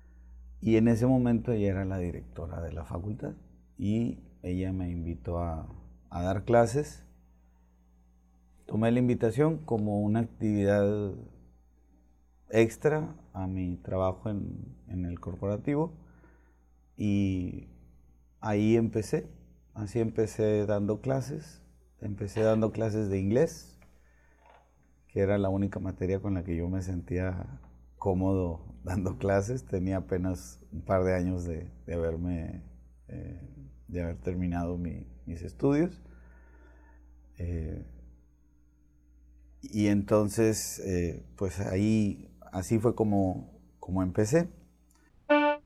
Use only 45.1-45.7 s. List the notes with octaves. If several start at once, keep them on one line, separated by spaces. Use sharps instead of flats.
D4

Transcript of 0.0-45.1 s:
Y en ese momento ella era la directora de la facultad y ella me invitó a, dar clases Tomé la invitación como una actividad extra a mi trabajo en, el corporativo y ahí empecé. Así empecé dando clases. Empecé dando clases de inglés, que era la única materia con la que yo me sentía cómodo dando clases. Tenía apenas un par de años de, haberme, eh, de haber terminado mis estudios. Eh, y entonces, eh, pues ahí, así fue como, como empecé.